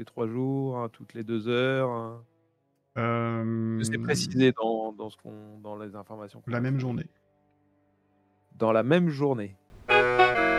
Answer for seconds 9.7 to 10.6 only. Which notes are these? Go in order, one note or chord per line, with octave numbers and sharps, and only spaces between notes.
B2 G#4
F#4
F#3 A#3 E4